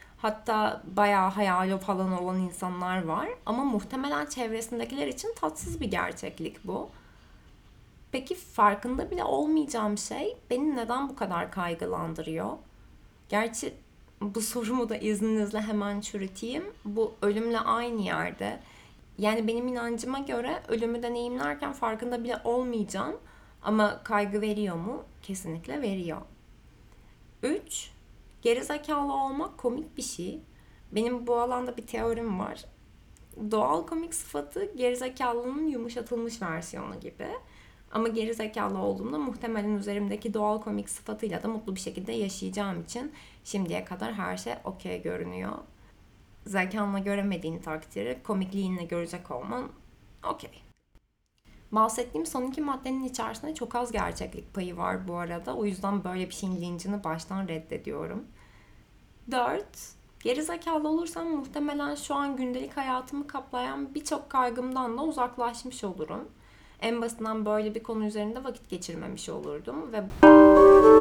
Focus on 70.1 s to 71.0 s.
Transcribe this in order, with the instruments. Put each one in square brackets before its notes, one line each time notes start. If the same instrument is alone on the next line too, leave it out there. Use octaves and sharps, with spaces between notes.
[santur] G3 C6 [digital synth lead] D#4
[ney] G4 [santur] C#5
[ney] A4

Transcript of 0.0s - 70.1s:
Hatta bayağı hayali falan olan insanlar var. Ama muhtemelen çevresindekiler için tatsız bir gerçeklik bu. Peki farkında bile olmayacağım şey beni neden bu kadar kaygılandırıyor? Gerçi bu sorumu da izninizle hemen çürüteyim. Bu ölümle aynı yerde. Yani benim inancıma göre ölümü deneyimlerken farkında bile olmayacağım. Ama kaygı veriyor mu? Kesinlikle veriyor. 3. Geri zekalı olmak komik bir şey. Benim bu alanda bir teorim var. Doğal komik sıfatı gerizekalının yumuşatılmış versiyonu gibi. Ama geri zekalı olduğumda muhtemelen üzerimdeki doğal komik sıfatıyla da mutlu bir şekilde yaşayacağım için şimdiye kadar her şey okey görünüyor. Zekanla göremediğin takdirde komikliğinle görecek olman okey. Bahsettiğim son iki maddenin içerisinde çok az gerçeklik payı var bu arada. O yüzden böyle bir şeyin lincini baştan reddediyorum. 4. Geri zekalı olursam muhtemelen şu an gündelik hayatımı kaplayan birçok kaygımdan da uzaklaşmış olurum en basitinden böyle bir konu üzerinde vakit geçirmemiş olurdum ve